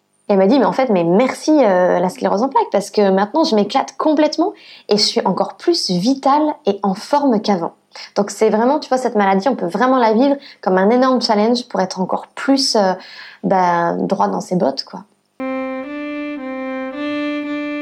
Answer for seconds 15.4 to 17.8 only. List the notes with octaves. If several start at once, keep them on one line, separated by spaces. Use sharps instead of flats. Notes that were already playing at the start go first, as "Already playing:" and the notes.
Already playing: C4
D4
C4
D4
D4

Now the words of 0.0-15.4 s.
Et elle m'a dit, mais en fait, mais merci euh, la sclérose en plaques parce que maintenant je m'éclate complètement et je suis encore plus vitale et en forme qu'avant. Donc c'est vraiment, tu vois, cette maladie, on peut vraiment la vivre comme un énorme challenge pour être encore plus bah, droit dans ses bottes, quoi.